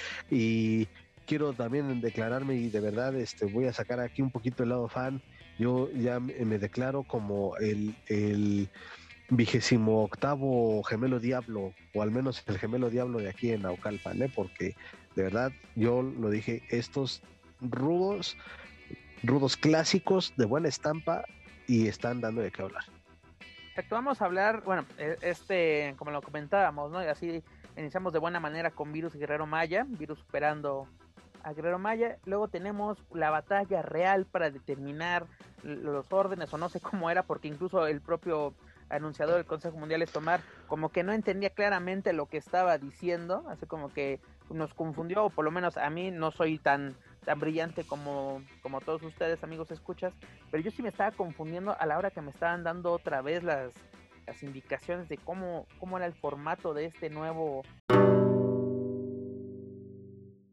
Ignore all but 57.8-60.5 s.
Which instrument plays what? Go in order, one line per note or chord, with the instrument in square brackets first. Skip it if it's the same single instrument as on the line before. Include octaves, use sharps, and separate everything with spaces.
[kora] G2 B2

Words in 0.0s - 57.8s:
y quiero también declararme y de verdad este, voy a sacar aquí un poquito el lado fan. Yo ya me declaro como el, el vigésimo octavo gemelo diablo, o al menos el gemelo diablo de aquí en Naucalpan, ¿eh? porque de verdad yo lo dije, estos rudos, rudos clásicos de buena estampa y están dando de qué hablar. Exacto, vamos a hablar, bueno, este, como lo comentábamos, ¿no? Y así iniciamos de buena manera con Virus Guerrero Maya, Virus superando a Guerrero Maya. Luego tenemos la batalla real para determinar los órdenes, o no sé cómo era, porque incluso el propio anunciador del Consejo Mundial es tomar como que no entendía claramente lo que estaba diciendo, así como que nos confundió, o por lo menos a mí no soy tan tan brillante como, como todos ustedes, amigos escuchas, pero yo sí me estaba confundiendo a la hora que me estaban dando otra vez las, las indicaciones de cómo, cómo era el formato de este nuevo